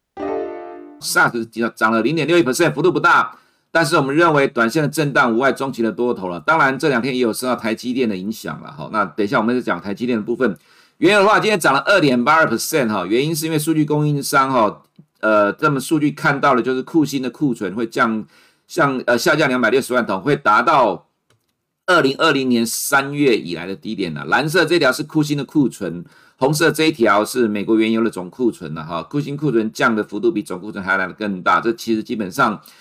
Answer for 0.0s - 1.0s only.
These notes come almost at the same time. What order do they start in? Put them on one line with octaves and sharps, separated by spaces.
G4 D4 D#5 F4 A4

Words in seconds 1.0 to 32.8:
SaaS 涨了零点六一 percent，幅度不大。但是我们认为，短线的震荡无碍中期的多头了。当然，这两天也有受到台积电的影响了哈。那等一下我们再讲台积电的部分。原油的话，今天涨了二点八二 percent 哈，原因是因为数据供应商哈，呃，这么数据看到了就是库欣的库存会降，像呃下降两百六十万桶，会达到二零二零年三月以来的低点了。蓝色这条是库欣的库存，红色这一条是美国原油的总库存了哈。库欣库存降的幅度比总库存还来的更大，这其实基本上。